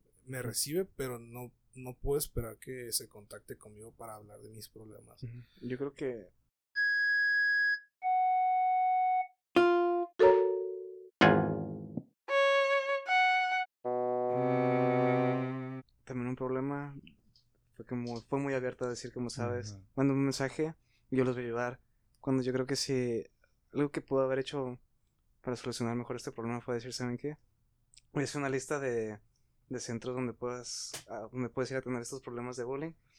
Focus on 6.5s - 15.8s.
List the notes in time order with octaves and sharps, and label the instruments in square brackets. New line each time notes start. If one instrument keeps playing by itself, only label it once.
[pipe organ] G#6
F#5
[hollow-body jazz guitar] F4
[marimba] F#4 A4 A#4 C#5 A#5
[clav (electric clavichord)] G#1 E2 F4 F#5 G#5
[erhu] C#5
F#5
[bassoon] B2
[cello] C3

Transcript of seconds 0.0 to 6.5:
me recibe, pero no, no puedo esperar que se contacte conmigo para hablar de mis problemas. Yo creo que